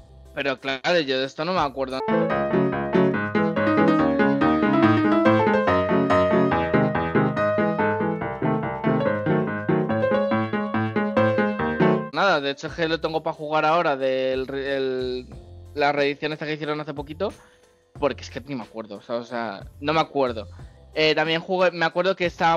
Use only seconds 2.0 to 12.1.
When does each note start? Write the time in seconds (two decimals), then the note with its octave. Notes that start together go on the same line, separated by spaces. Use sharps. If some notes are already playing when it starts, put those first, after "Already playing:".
Already playing: A4
2.08 E3 A3 C5
2.22 C#5
2.30 C#2 D#5
2.50 C#3 F#3 A3
2.72 C#2
2.93 C#3 F#3 A3
3.14 G#2
3.35 E3 G#3
3.56 G#2 C#5
3.67 D#4
3.77 E3 G#3 C#4
3.88 D#4
3.99 D#2 C#4
4.19 C#3 G#3
4.41 D#2 D#4
4.62 C#3 G#3
4.73 E4
4.83 A2 D#4
4.97 D#4
5.04 G#3
5.12 E4
5.25 A2 C5
5.39 A4
5.47 G#3
5.54 C5
5.67 F#2 D#5
5.89 C#3 F#3 A3
6.10 F#2 D#5
6.31 C#3 F#3 A3
6.51 E2
6.73 C3 D#3 G#3
6.95 E2
7.15 C3 D#3 G#3
7.36 G#2 D#5
7.58 E3 G#3
7.79 G#2 A4
8.00 E3 G#3
8.21 C2
8.42 C3 D#3 A3
8.63 C2
8.84 C3 D#3 A3
9.00 C#5
9.05 G#2 C5
9.26 D#3 F#3 A3
9.47 G#2
9.68 D#3 F#3 A3
9.89 A2 C#5
10.02 C5
10.11 G#3 C#5
10.31 A2
10.53 G#3
10.74 A2
10.96 G#3
11.17 A2 C5
11.38 G#3
11.59 D#2
11.80 D#3 F#3 A3